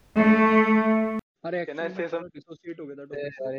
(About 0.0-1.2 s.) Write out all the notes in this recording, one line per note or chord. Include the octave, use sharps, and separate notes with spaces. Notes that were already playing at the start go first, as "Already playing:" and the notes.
A3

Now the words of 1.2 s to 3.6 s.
अरे Can I actually say मैं थोड़ा dissociate हो गया था ए, topic से अरे